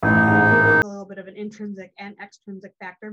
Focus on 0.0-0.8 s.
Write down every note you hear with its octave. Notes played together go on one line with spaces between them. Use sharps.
A1 D#4
G#2
A#3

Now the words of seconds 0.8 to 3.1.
a little bit of an intrinsic and extrinsic factor